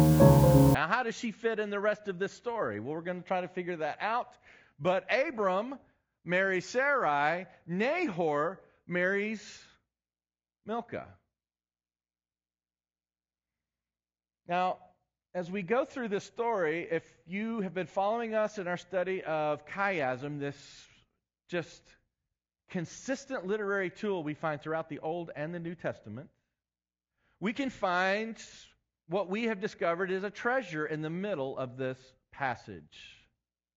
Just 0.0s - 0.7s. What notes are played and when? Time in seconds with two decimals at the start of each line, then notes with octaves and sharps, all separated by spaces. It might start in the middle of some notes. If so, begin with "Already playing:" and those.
Already playing: D#2
0.20 C#2 C#5
0.43 C5
0.54 C#3